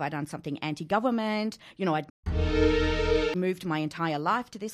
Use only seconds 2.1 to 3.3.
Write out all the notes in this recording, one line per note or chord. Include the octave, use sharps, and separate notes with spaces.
D#1 E2 D#4 A4 A#4